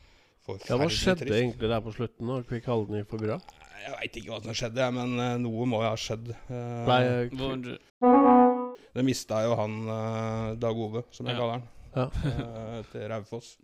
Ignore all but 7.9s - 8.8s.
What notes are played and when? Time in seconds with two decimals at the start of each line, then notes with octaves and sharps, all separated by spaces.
8.03 B3
8.13 C#4
8.23 B3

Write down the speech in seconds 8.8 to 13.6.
det mista jo han eh, Dag Ove, som jeg Ja. kaller han, ja. eh, til Raufoss.